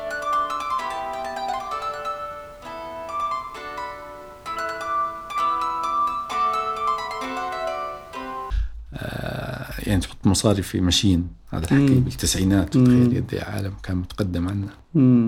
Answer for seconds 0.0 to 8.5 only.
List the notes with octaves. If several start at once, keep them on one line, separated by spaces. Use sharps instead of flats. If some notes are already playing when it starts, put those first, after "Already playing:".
Already playing: A3 D4
F#6
D6
C6
E6
D6
C6
B3 E4 G4 B5
A5
G5
A5
G5
F#5
C6
D6
D4 A4 E6
E6
F#6
E6
B3 E4 A4
D6
D6
C6
D4 F#4 A4 A5
B5
A3 E4 E6
F#6
F#6
D6
D6
B3 E4 E6
E6
D6
E6
A3 C4 F#4 A4 D6
E6
D6
C6
B5
C6
C4 F#4 A4 D6
F#5
E5
D5
C4 G4 B4